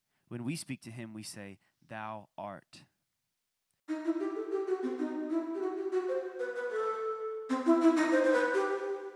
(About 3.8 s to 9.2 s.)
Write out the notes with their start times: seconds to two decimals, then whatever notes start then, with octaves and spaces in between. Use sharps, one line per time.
3.89 D#4
4.05 E4
4.20 G4
4.35 A4
4.52 G4
4.67 F#4
4.83 C4
4.99 D#4
5.30 E4
5.55 G4
5.62 F#4
5.77 G4
5.92 F#4
6.08 C5
6.39 B4
6.56 B4
6.71 A4
7.50 C4
7.66 E4
7.81 E4
7.97 D#4
8.12 C5
8.24 C5
8.33 B4
8.54 G4